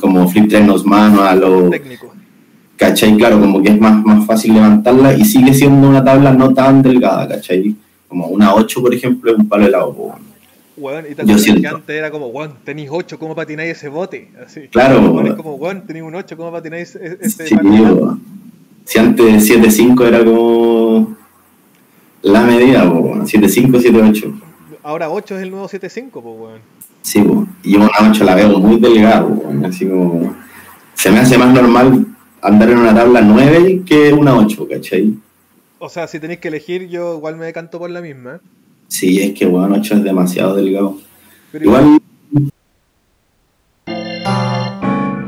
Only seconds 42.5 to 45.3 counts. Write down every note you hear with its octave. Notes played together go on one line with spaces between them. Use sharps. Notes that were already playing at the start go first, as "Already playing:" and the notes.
A2 F3 C5 F5
B2 G3
C2 D3 A3 B3 C#4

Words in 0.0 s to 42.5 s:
Como flip trenos manual o... técnico. ¿Cachai? Claro, como que es más, más fácil levantarla y sigue siendo una tabla no tan delgada, ¿cachai? Como una 8, por ejemplo, es un palo helado. weón. Weón, y te Yo acuerdas que siento. antes era como, weón, tenéis 8, ¿cómo patináis ese bote? Así. Claro, es weón. como, weón, tenéis un 8, ¿cómo patináis ese, Sí, weón. Si antes 7.5 era como la medida, po, weón. 7.5, 7.8. Ahora 8 es el nuevo 7.5, pues, weón. Sí, po. y yo una 8 la veo muy delgada, po, weón. así como... Se me hace más normal andar en una tabla 9 que una 8, ¿cachai? O sea, si tenéis que elegir, yo igual me decanto por la misma. ¿eh? Sí, es que, weón, 8 es demasiado delgado. Pero igual, Igual